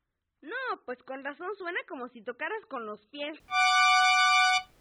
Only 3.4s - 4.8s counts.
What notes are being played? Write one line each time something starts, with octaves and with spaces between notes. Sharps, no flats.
F#5 D6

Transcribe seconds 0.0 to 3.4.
No, pues con razón suena como si tocaras con los pies.